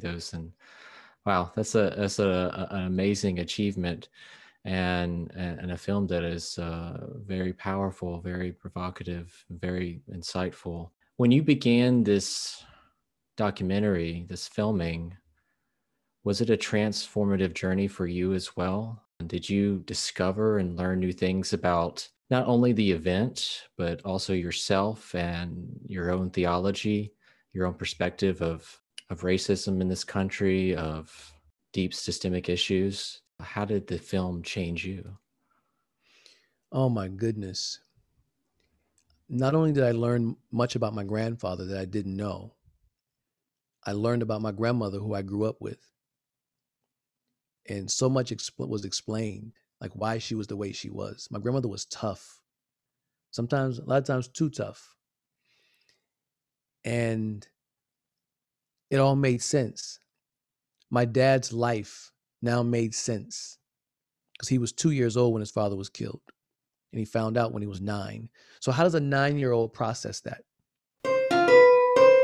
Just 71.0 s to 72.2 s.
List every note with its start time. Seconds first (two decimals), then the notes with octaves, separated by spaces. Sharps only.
71.05 C5
71.31 F4
71.48 B4
71.96 C5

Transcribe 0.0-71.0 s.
those and wow that's a that's a, an amazing achievement and and a film that is uh, very powerful very provocative very insightful when you began this documentary this filming was it a transformative journey for you as well did you discover and learn new things about not only the event, but also yourself and your own theology, your own perspective of, of racism in this country, of deep systemic issues. How did the film change you? Oh my goodness. Not only did I learn much about my grandfather that I didn't know, I learned about my grandmother who I grew up with. And so much expl- was explained like why she was the way she was. My grandmother was tough. Sometimes, a lot of times, too tough. And it all made sense. My dad's life now made sense because he was two years old when his father was killed. And he found out when he was nine. So, how does a nine year old process that?